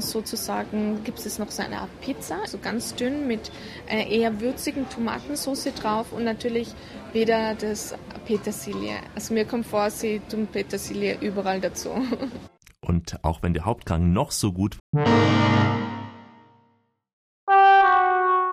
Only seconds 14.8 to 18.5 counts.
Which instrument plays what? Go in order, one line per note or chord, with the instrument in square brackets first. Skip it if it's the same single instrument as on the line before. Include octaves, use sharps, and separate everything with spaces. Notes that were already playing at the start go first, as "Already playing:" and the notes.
[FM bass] D3
[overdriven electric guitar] C2 A#4 [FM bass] G#2 [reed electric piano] A#3
[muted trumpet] G4
F#4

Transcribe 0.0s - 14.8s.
sozusagen gibt es noch so eine Art Pizza, so ganz dünn mit einer eher würzigen Tomatensauce drauf und natürlich wieder das Petersilie. Also mir kommt vor, sie tun Petersilie überall dazu. Und auch wenn der Hauptgang noch so gut